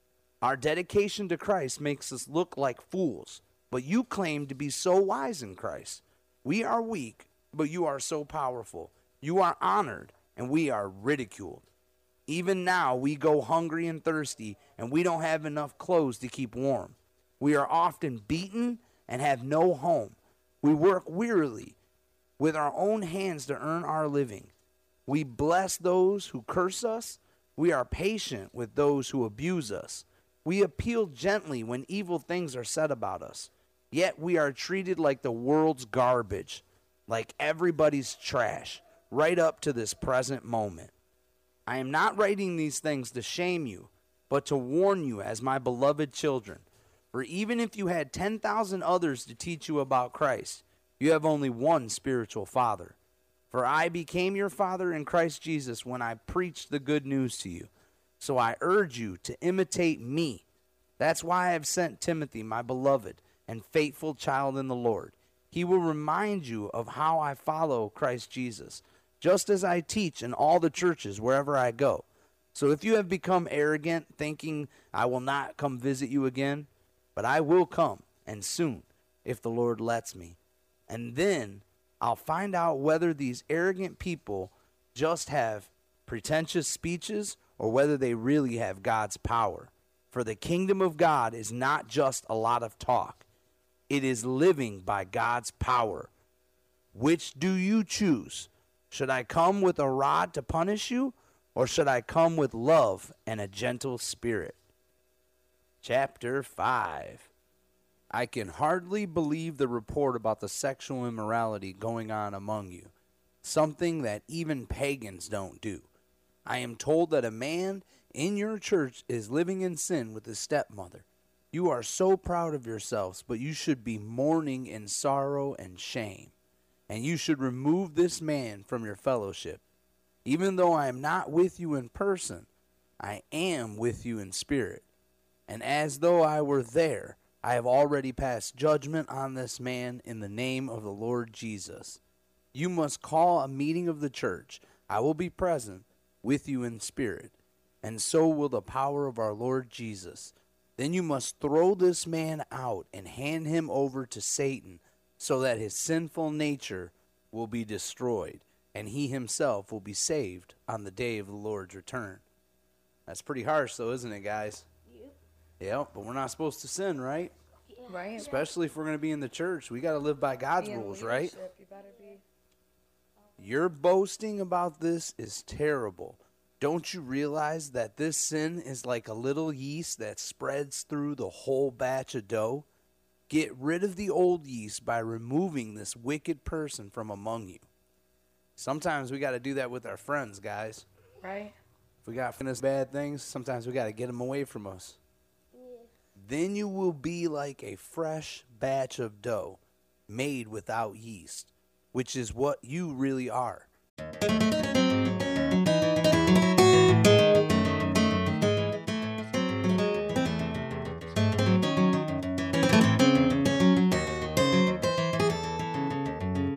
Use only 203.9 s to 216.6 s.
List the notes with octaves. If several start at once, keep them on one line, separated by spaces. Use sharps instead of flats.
D#2
D#2
G#3
D#2 A3
D#2 A3
D#4
F#3 C#4
F#3 C4
G#2
F#3
D#2 C#4
D#2
F#3
E3 D#4
E3
E3
D#4
E2 E4
F#3
E4
F#3
A2 F#4
E3
A2
G#2 G#3
D#3
D#3
F#2 A3
D#3
F#2
D#3 A3
F#2
D#3
G#2 G#3
E3
E3
E3 A3
A2
A2
F#3 C4
G#2
F#3
A3
D#2 G#3
D#2
E3
C4
E2 A3
C3
C3
E2
E2
E2
G#2 A3
G#2
C4
F#3
D#3 C#4
F#3
D#3
F#2
F#2
E3
E3 C#4
C4
E3 A3
A2 C4
C#3 C4
E2
C#3
E2 C#4
F#3
F#3
D#2 F#4
D#2
D#3
C#3 C5
F#3
D#2
E3 C5
E3
E3
G#4
E2 A4
E3
E3
C#3
C#3
D#2
F#2
C#3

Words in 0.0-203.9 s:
Our dedication to Christ makes us look like fools, but you claim to be so wise in Christ. We are weak, but you are so powerful. You are honored, and we are ridiculed. Even now, we go hungry and thirsty, and we don't have enough clothes to keep warm. We are often beaten and have no home. We work wearily with our own hands to earn our living. We bless those who curse us. We are patient with those who abuse us. We appeal gently when evil things are said about us. Yet we are treated like the world's garbage, like everybody's trash, right up to this present moment. I am not writing these things to shame you, but to warn you as my beloved children. For even if you had 10,000 others to teach you about Christ, you have only one spiritual father. For I became your father in Christ Jesus when I preached the good news to you. So I urge you to imitate me. That's why I have sent Timothy, my beloved and faithful child in the Lord. He will remind you of how I follow Christ Jesus, just as I teach in all the churches wherever I go. So if you have become arrogant, thinking I will not come visit you again, but I will come, and soon, if the Lord lets me. And then I'll find out whether these arrogant people just have pretentious speeches or whether they really have God's power. For the kingdom of God is not just a lot of talk, it is living by God's power. Which do you choose? Should I come with a rod to punish you, or should I come with love and a gentle spirit? Chapter 5 I can hardly believe the report about the sexual immorality going on among you, something that even pagans don't do. I am told that a man in your church is living in sin with his stepmother. You are so proud of yourselves, but you should be mourning in sorrow and shame. And you should remove this man from your fellowship. Even though I am not with you in person, I am with you in spirit. And as though I were there, I have already passed judgment on this man in the name of the Lord Jesus. You must call a meeting of the church. I will be present with you in spirit, and so will the power of our Lord Jesus. Then you must throw this man out and hand him over to Satan, so that his sinful nature will be destroyed, and he himself will be saved on the day of the Lord's return. That's pretty harsh, though, isn't it, guys? Yep. Yeah, but we're not supposed to sin, right? Right. Especially if we're going to be in the church. We got to live by God's Be rules, right? You better be. Your boasting about this is terrible. Don't you realize that this sin is like a little yeast that spreads through the whole batch of dough? Get rid of the old yeast by removing this wicked person from among you. Sometimes we got to do that with our friends, guys. Right. If we got finished bad things, sometimes we got to get them away from us. Then you will be like a fresh batch of dough made without yeast, which is what you really are.